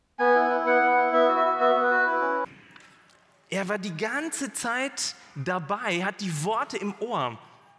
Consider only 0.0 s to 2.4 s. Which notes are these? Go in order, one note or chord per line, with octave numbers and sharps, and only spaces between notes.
B3 G#5
E4
E4
B3 F#5
B3
E4
B3 E5
F#4
E5
F#4
B3 E5
B3
B4
F#4
E4
C#4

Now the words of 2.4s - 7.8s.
Er war die ganze Zeit dabei, hat die Worte im Ohr.